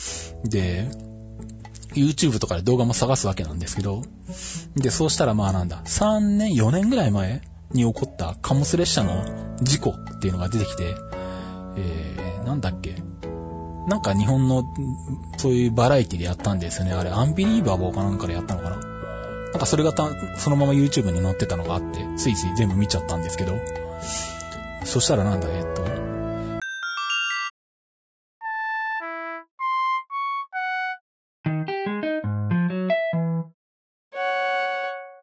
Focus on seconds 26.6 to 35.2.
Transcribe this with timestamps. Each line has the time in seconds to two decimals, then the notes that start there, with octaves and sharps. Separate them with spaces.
26.62 G6
26.83 F6
26.97 D6
27.10 F7
27.30 B6
28.43 A5
29.01 E4
29.61 C6
30.12 C#6
30.55 F#5
31.46 D#3
31.68 G4
31.86 G#3
32.03 D#4
32.24 G#2
32.51 F3
32.70 F#3
32.90 E5
33.13 E3
34.14 C#5 F#5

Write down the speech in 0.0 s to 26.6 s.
で、YouTube とかで動画も探すわけなんですけど、で、そうしたらまあなんだ、3年、4年ぐらい前 に起こった貨物列車の事故っていうのが出てきて、えー、なんだっけ。なんか日本の、そういうバラエティでやったんですよね。あれ、アンビリーバボーかなんかでやったのかな。なんかそれがた、そのまま YouTube に載ってたのがあって、ついつい全部見ちゃったんですけど、そしたらなんだ、えっと、